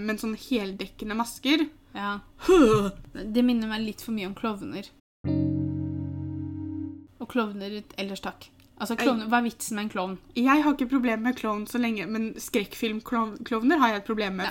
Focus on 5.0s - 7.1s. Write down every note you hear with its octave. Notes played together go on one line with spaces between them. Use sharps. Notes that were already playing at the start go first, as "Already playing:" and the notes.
F#2 C#3 F#3 C#4 D#4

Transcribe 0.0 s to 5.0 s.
Men sånn heldekkende masker Ja. Hø! Det minner meg litt for mye om klovner.